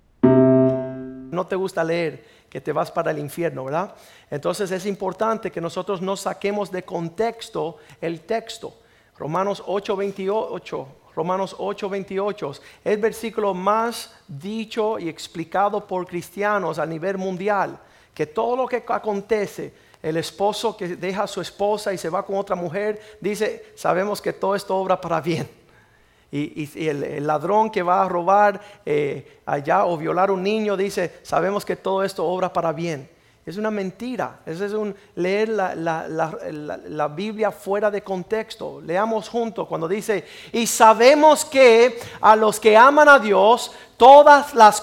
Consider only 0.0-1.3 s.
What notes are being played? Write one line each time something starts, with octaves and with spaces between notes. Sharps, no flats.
C3